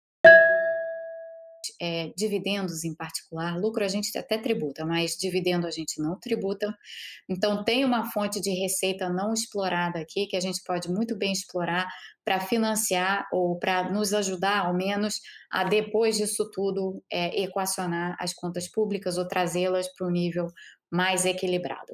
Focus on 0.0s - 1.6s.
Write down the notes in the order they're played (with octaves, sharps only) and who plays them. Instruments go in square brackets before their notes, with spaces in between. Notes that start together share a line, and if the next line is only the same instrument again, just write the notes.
[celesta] E5 G#6